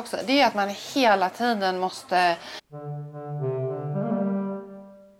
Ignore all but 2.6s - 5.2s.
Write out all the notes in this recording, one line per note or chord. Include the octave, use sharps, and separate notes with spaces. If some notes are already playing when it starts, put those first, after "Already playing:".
D3
D3
C3
D3
G3
A#3
G3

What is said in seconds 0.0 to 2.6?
också, det är att man hela tiden måste